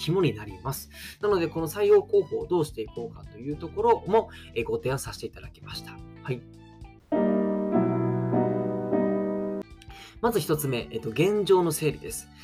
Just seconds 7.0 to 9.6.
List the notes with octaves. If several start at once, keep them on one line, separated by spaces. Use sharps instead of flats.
G3 A#3 D#4
B2 F#3 B3 E4
G3 B3 D#4 F#4
G3 B3 D#4